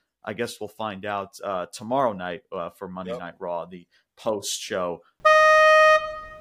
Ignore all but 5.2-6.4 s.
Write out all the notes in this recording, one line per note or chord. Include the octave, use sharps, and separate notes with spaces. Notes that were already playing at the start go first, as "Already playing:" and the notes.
D#5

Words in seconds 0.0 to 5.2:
I guess we'll find out uh, tomorrow night uh, for Monday yep. Night Raw, the post show